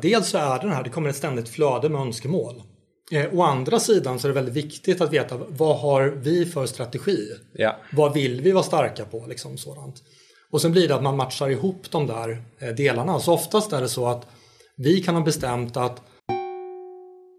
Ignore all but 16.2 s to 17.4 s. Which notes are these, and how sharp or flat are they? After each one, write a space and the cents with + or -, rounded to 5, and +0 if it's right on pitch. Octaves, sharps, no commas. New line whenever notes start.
F#4 -15 G5 +0